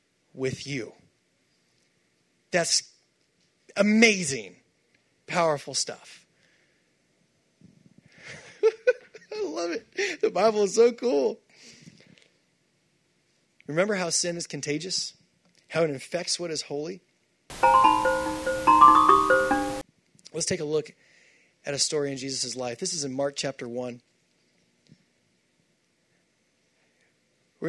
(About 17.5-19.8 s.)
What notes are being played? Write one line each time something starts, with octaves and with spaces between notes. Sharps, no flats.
C5 G#5 A#5
C6
D#4 A5 B5
C5
D#4
C5
D#4 A#5 C6
C6 D6
D#4
C#6 D#6
G4 C#6 D#6
C5
D4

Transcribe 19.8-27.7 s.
Let's take a look at a story in Jesus' life. This is in Mark chapter 1. We're